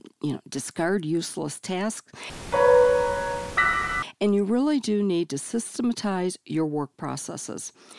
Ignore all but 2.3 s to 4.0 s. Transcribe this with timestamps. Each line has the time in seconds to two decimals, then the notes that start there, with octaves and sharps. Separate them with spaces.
2.52 B4 C#5 A#5
3.57 D6 E6 F#6 A#6 B6